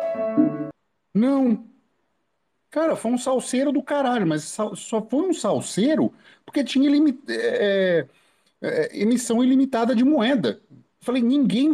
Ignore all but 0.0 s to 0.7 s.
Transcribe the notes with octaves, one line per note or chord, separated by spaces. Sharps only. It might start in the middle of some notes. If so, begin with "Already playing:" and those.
Already playing: C#5 E5
A3
D3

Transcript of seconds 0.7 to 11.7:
Não. Cara, foi um salseiro do caralho, mas só foi um salseiro porque tinha é, é, emissão ilimitada de moeda. Falei, ninguém